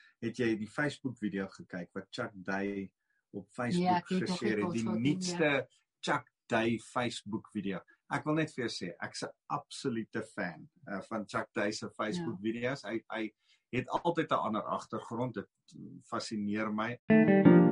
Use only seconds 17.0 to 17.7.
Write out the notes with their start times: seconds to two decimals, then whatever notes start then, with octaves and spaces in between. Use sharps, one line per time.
17.10 D#3 A3
17.28 G3
17.45 F3 G3 A#3 D4 F4